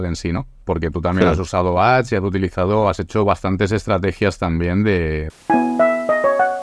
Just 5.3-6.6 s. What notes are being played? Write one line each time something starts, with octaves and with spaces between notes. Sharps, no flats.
B3 E4 G#5
E5
D#5
C#5
F#5